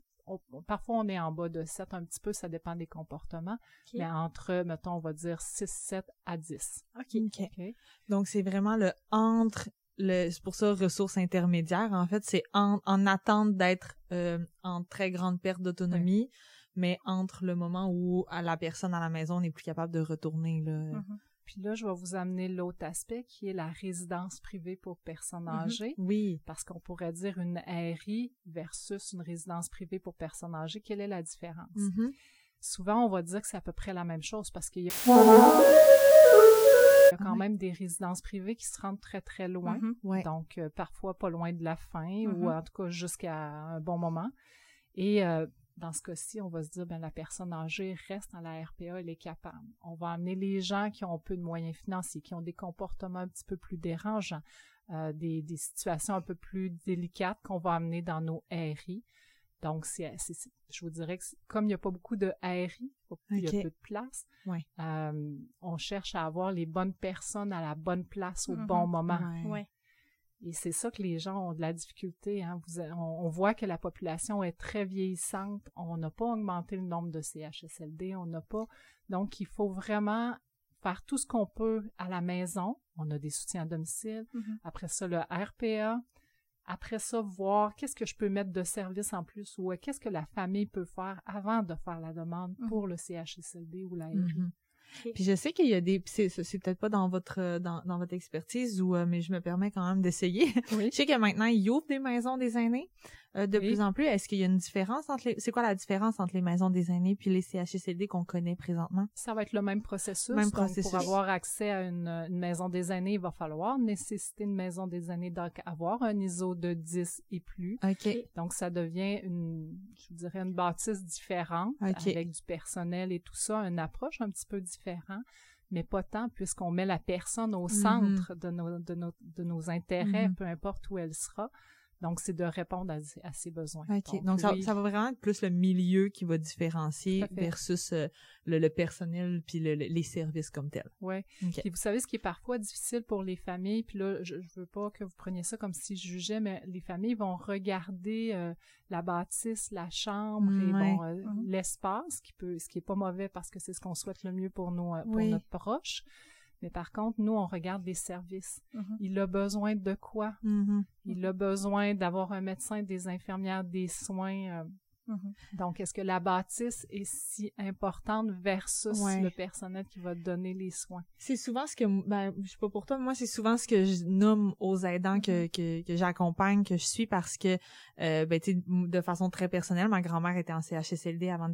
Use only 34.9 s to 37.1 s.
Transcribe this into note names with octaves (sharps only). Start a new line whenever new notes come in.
B3
A3
A3
B3
D#4
C#5
D#5
C#5
C#5
D#5
B4
G#4
A4
C#5
B4
C#5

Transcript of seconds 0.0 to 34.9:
on- parfois, on est en bas de 7 un petit peu, ça dépend des comportements, mais entre, mettons, on va dire 6, 7 à 10. OK. OK. OK? Donc, c'est vraiment le entre le c'est pour ça ressources intermédiaires en fait c'est en, en attente d'être euh, en très grande perte d'autonomie mais entre le moment où à la personne à la maison n'est plus capable de retourner là Mhm. Puis là, je vais vous amener l'autre aspect qui est la résidence privée pour personnes Mhm. âgées. oui Parce qu'on pourrait dire une RI versus une résidence privée pour personnes âgées. Quelle est la différence? Mhm. Souvent, on va dire que c'est à peu près la même chose parce qu'il y